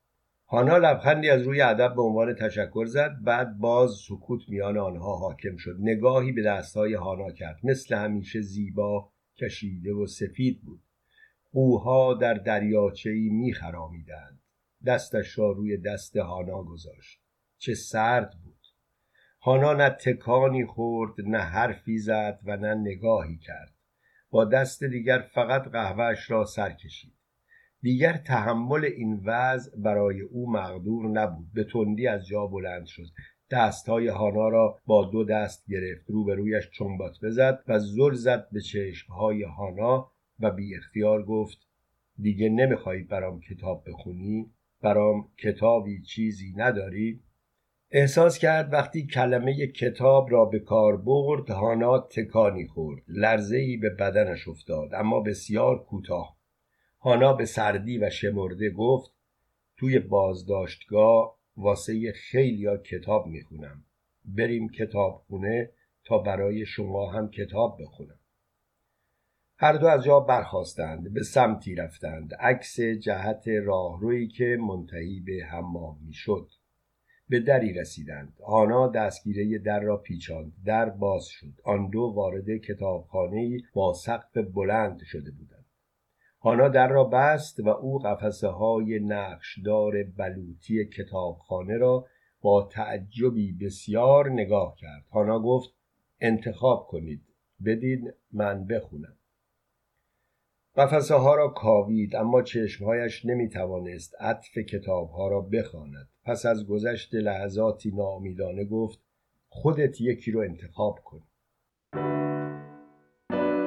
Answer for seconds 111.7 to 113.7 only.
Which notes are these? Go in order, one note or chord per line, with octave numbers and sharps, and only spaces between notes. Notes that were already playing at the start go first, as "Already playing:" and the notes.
D3 A3 F#4 B4
F#3 D4 B4